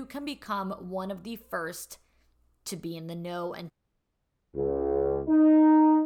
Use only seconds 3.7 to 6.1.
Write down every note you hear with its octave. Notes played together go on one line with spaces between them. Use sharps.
C#2
D#4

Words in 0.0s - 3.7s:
can become one of the first to be in the know and